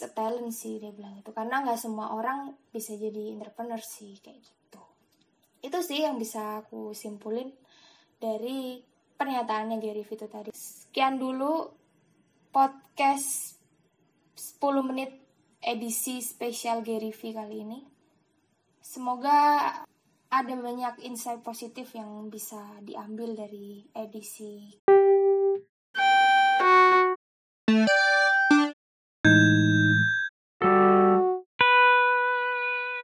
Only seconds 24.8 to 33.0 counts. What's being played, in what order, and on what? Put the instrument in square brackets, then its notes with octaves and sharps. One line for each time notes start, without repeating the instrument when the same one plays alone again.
[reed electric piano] G4
[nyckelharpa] G5
F#4
[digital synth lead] A3
[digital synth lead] D5 [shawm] G5
[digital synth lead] D4
[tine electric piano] A2 E3 G#3 [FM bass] D#4 [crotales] G6 G#6
[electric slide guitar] G3 A4 [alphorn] F#4
[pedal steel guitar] B4